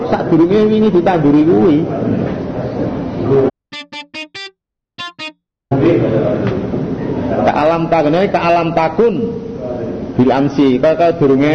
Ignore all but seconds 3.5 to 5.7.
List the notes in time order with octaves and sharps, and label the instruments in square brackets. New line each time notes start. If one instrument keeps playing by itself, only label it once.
[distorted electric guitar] D4
D4
D#4
G4
F4
D#4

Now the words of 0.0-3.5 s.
sak durunge wingi ditanduri kuwi.